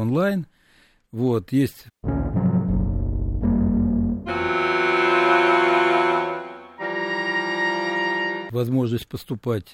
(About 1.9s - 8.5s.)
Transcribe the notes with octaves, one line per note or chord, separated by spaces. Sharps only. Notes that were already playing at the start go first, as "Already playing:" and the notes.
A1 D2 A#2 C#4
G#2 C3 F3 F#3
F#1 B1
F#1 F2 G3 A#3
E2 F#3 C4 F4
E3 F3 G3 G4 A#5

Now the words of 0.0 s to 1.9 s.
онлайн. Вот, есть